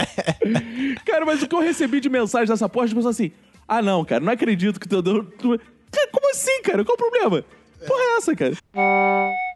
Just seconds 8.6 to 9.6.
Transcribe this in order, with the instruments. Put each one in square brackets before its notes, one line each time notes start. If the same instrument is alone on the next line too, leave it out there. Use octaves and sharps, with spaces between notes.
[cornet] G3 [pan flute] F#5